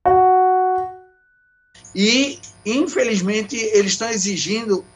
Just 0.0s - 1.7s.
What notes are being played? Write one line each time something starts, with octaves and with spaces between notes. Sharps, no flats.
F#4